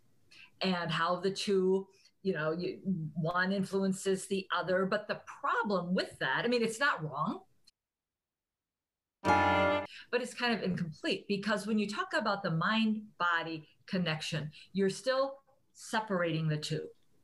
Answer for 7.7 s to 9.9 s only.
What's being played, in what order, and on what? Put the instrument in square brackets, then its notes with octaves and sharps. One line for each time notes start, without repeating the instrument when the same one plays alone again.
[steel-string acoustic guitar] F#2 G#5 [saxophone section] G3 D#4 [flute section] D4 F4 A4